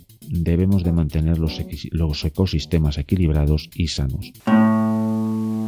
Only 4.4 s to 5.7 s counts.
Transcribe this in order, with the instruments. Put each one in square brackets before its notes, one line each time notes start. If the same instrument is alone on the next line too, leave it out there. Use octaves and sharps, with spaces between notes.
[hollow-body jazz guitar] A2